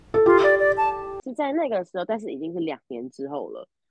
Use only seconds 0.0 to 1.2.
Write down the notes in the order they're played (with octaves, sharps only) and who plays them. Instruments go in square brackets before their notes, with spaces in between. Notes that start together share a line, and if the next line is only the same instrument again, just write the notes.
[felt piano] A4
[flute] F4 [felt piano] G4
[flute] D5
D5
A5